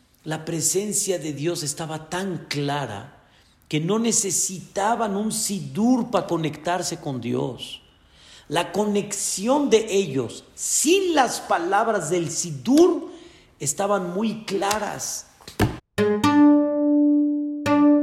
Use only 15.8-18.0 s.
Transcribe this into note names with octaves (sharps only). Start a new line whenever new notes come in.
G#3
D4
D4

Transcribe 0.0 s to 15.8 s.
la presencia de Dios estaba tan clara que no necesitaban un sidur para conectarse con Dios. La conexión de ellos sin las palabras del sidur estaban muy claras.